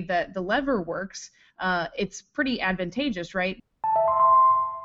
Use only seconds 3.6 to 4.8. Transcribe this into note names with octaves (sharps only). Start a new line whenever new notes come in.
A5
E5
C6
C6